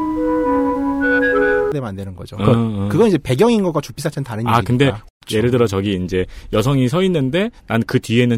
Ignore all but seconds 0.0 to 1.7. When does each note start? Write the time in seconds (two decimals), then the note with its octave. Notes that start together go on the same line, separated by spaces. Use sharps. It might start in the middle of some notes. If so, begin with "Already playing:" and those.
Already playing: D#4 B5
0.17 B4
0.45 C#4
0.73 C#4
1.02 B4 F#6
1.20 G#6
1.30 G#4 E6
1.40 F#6